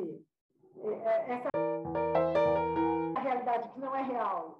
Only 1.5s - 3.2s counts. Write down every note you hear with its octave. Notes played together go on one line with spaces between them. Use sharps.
E3 A#4 D5
E2
A#4 D5
E3 C5 E5
A#4 D5
E2
A#4
E3 A#4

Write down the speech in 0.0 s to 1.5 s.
é, essa